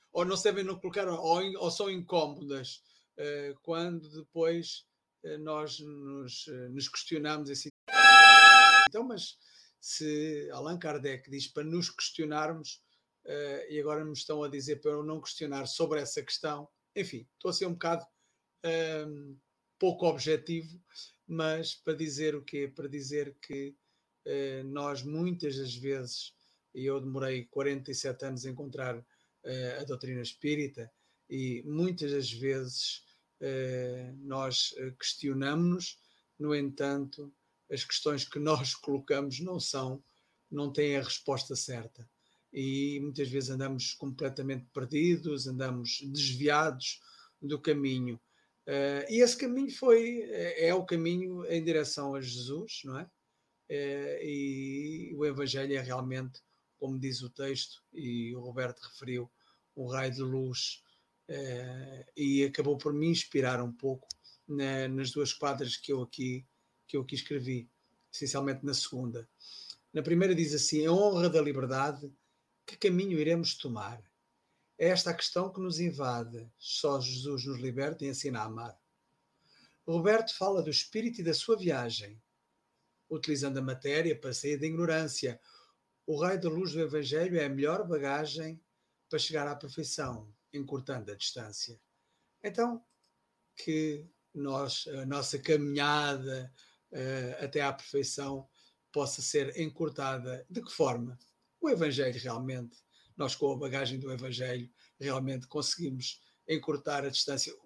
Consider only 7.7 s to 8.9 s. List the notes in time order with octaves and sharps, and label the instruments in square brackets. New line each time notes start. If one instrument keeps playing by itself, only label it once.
[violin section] G5 E6 G#6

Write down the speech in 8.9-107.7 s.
Então, mas se Allan Kardec diz para nos questionarmos, e agora me estão a dizer para eu não questionar sobre essa questão, enfim, estou a ser um bocado ehm, pouco objetivo, mas para dizer o quê? Para dizer que nós muitas das vezes e eu demorei 47 anos a encontrar uh, a doutrina espírita e muitas das vezes uh, nós eh, questionamos-nos, no entanto, as questões que nós colocamos não são, não têm a resposta certa. E muitas vezes andamos completamente perdidos, andamos desviados do caminho. Uh, e esse caminho foi, é, o caminho em direção a Jesus, não é? Uh, e o Evangelho é realmente como diz o texto, e o Roberto referiu, um raio de luz, eh, e acabou por me inspirar um pouco na, nas duas quadras que eu aqui que eu aqui escrevi, essencialmente na segunda. Na primeira diz assim: em honra da liberdade, que caminho iremos tomar? É esta a questão que nos invade. Só Jesus nos liberta e ensina a amar. Roberto fala do espírito e da sua viagem, utilizando a matéria para sair da ignorância, o raio da luz do Evangelho é a melhor bagagem para chegar à perfeição, encurtando a distância. Então, que nós, a nossa caminhada uh, até à perfeição possa ser encurtada. De que forma? O Evangelho realmente, nós com a bagagem do Evangelho, realmente conseguimos encurtar a distância.